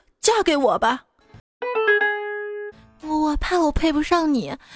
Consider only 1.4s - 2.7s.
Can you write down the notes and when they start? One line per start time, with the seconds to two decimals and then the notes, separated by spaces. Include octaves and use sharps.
1.62 B4
1.75 A4
1.87 G#4
2.01 G#4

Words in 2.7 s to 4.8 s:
我怕我配不上你。